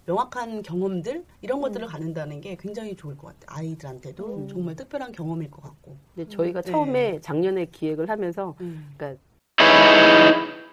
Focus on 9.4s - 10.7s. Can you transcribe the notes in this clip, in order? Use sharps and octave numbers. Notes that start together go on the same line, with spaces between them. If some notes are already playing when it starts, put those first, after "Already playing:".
D#4 E4 G#4 B4 C#5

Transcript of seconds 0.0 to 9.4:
명확한 경험들? 이런 것들을 음. 갖는다는 게 굉장히 좋을 것 같아요. 아이들한테도 정말 특별한 경험일 것 같고. 근데 저희가 네. 처음에 작년에 기획을 하면서 음. 그러니까